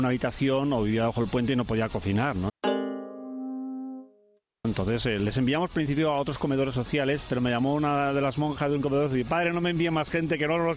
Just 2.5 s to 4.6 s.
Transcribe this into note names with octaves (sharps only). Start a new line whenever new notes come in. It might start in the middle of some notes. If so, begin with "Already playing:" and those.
G#3 C4 G4 A4 A#4 D5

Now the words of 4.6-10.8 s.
Entonces eh, les enviamos principio a otros comedores sociales, pero me llamó una de las monjas de un comedor y dijo, padre, no me envíe más gente, que no nos